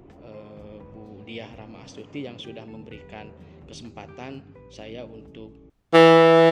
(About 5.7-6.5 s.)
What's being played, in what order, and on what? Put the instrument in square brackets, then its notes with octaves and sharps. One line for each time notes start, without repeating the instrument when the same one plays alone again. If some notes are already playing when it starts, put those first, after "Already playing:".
[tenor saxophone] E3